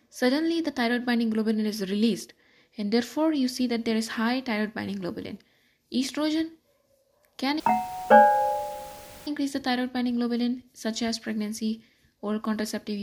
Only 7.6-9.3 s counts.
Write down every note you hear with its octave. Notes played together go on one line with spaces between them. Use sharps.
F#5 A#5
B4 C5 D5 G#5